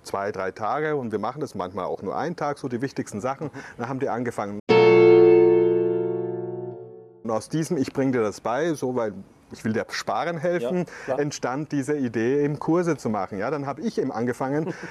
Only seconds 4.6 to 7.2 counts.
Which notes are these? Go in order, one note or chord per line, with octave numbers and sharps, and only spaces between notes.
B2 F#3 F4 A4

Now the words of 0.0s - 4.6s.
Zwei, drei Tage und wir machen das manchmal auch nur einen Tag, so die wichtigsten Sachen. Dann haben die angefangen.